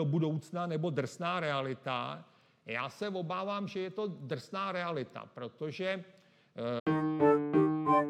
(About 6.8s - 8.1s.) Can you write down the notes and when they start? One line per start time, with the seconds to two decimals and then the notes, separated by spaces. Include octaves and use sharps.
6.87 D#3 D#4
7.20 D3 A4 D5 A5
7.53 D#3 G4
7.86 D3 D5 G5 C6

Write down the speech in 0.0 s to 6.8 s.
budoucna nebo drsná realita, já se obávám, že je to drsná realita, protože e,